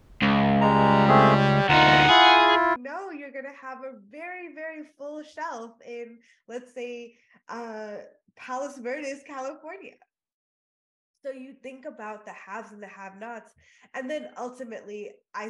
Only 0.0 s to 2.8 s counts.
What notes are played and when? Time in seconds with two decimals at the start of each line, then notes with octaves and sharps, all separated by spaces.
0.22 C#2
0.61 G3 G#3 A#5
1.08 A3 C4 G#4
1.39 C#5
1.69 D2 D#4 F4 F#5 A#5
2.08 E4 F4 G#4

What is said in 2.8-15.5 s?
know you're going to have a very, very full shelf in, let's say, uh, Palos Verdes, California. So you think about the haves and the have nots. And then ultimately, I